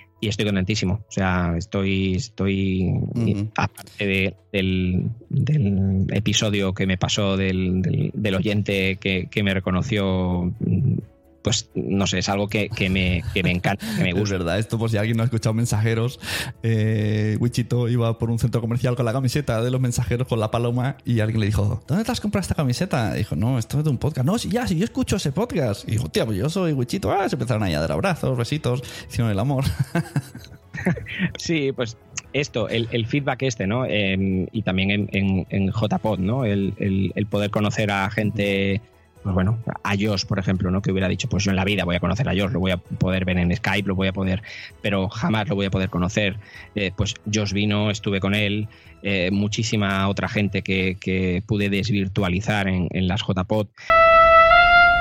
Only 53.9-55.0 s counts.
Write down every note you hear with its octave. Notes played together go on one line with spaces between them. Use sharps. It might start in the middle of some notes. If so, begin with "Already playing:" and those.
Already playing: E5
F5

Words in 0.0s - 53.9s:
y estoy contentísimo. O sea, estoy, estoy aparte del, episodio que me pasó del, del, oyente que, que, me reconoció pues no sé, es algo que, me, encanta, que me gusta. Es verdad, esto por si alguien no ha escuchado mensajeros, eh, Wichito iba por un centro comercial con la camiseta de los mensajeros con la paloma y alguien le dijo, ¿dónde te has comprado esta camiseta? dijo, no, esto es de un podcast. No, sí, ya, sí, yo escucho ese podcast. Y dijo, tío, pues yo soy Wichito. Ah, se empezaron ahí a dar abrazos, besitos, hicieron el amor. sí, pues esto, el, feedback este, ¿no? Em, y también en, en, JPod, ¿no? El, el, poder conocer a gente pues bueno, a Josh, por ejemplo, ¿no? Que hubiera dicho, pues yo en la vida voy a conocer a Josh, lo voy a poder ver en Skype, lo voy a poder, pero jamás lo voy a poder conocer. Eh, pues Josh vino, estuve con él, eh, muchísima otra gente que, pude desvirtualizar en, las JPod.